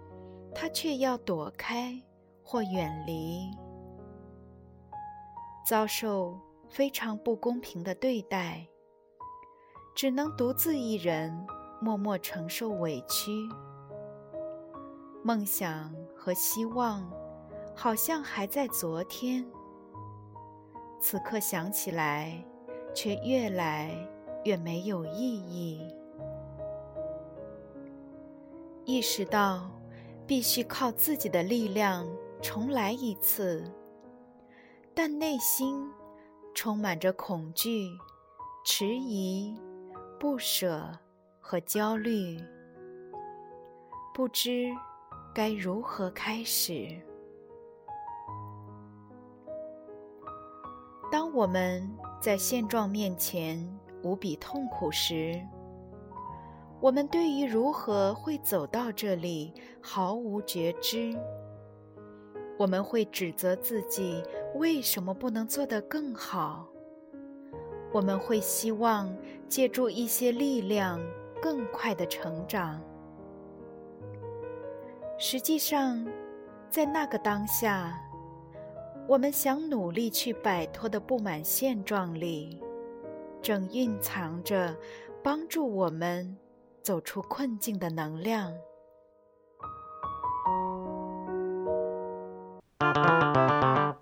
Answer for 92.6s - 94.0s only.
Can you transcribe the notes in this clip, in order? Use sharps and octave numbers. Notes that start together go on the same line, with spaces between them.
D3 F4
D3
F3 F4
E3
D3
C3 E4
D3 D4
C3 A3
D3 G3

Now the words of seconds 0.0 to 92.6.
他却要躲开或远离，遭受非常不公平的对待，只能独自一人默默承受委屈。梦想和希望好像还在昨天，此刻想起来却越来越没有意义。意识到。必须靠自己的力量重来一次，但内心充满着恐惧、迟疑、不舍和焦虑，不知该如何开始。当我们在现状面前无比痛苦时，我们对于如何会走到这里毫无觉知，我们会指责自己为什么不能做得更好，我们会希望借助一些力量更快的成长。实际上，在那个当下，我们想努力去摆脱的不满现状里，正蕴藏着帮助我们。走出困境的能量。